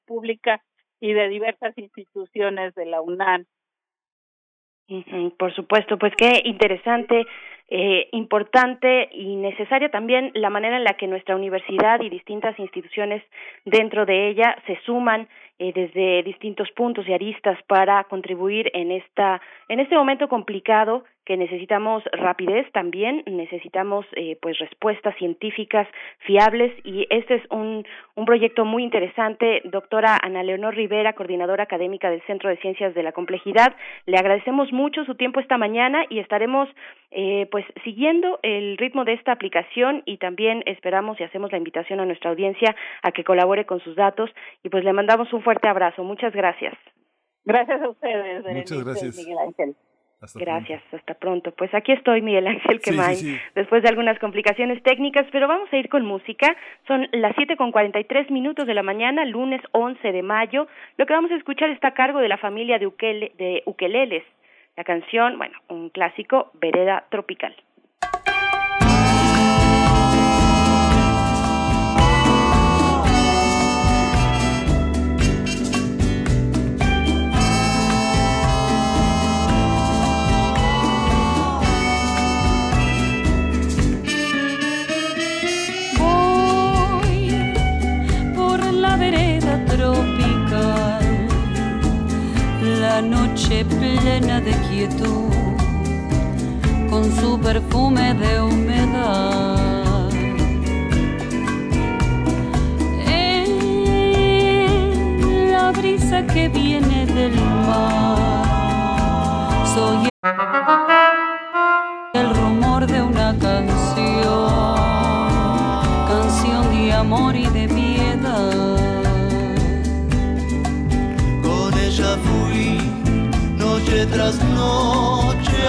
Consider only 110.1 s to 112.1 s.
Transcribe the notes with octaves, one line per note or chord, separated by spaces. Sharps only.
F#3
G3
C#4
D#4
E4
F4